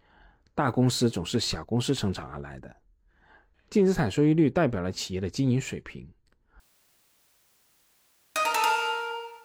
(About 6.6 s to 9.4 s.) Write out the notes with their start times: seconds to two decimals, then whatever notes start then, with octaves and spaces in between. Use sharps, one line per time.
8.36 D#5
8.45 A#4
8.54 A4
8.64 A#4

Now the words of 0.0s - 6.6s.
大公司总是小公司成长而来的。净资产收益率代表了企业的经营水平，